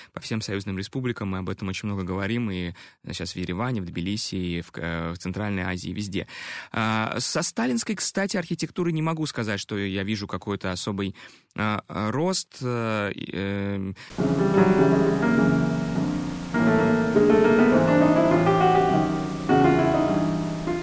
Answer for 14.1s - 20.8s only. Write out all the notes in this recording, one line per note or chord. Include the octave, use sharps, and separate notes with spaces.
F2 C#3 E3
G3
G3
F#3
F#2 C#3 E3 G3
G#3
G#3
A#3
F#2 C#3 E3
F2 D3
A2 E3 A#3
A3
A#3
G2 D3 G#3
A3
A#3
B3
G#2 E3 C4
D4
D#4
E4
A2 E3 F4
G4
F#4
G4
F#2 D#3
E2 C#3 E3 F#4
F4
E4
D#4
G2 E3
F4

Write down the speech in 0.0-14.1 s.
по всем союзным республикам, мы об этом очень много говорим, и сейчас в Ереване, в Тбилиси, и в, э, в Центральной Азии, везде. А, со сталинской, кстати, архитектуры не могу сказать, что я вижу какой-то особый рост. Э,